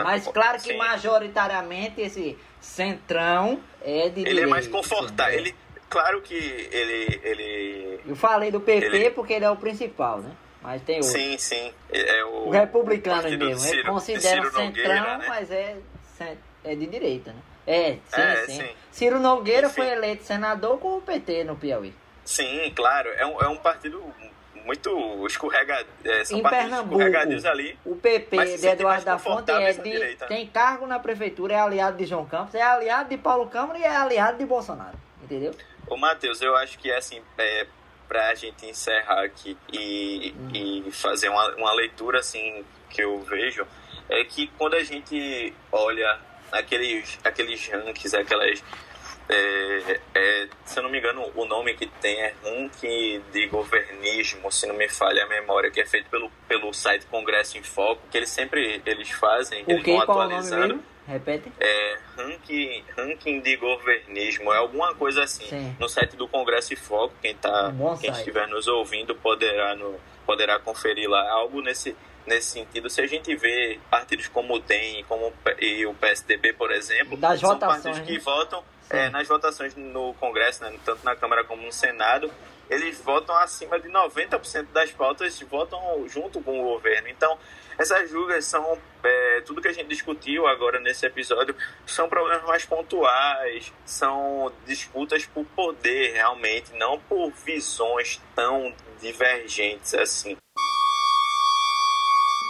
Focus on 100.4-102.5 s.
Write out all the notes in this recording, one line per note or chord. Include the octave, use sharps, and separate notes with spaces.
C#6 D6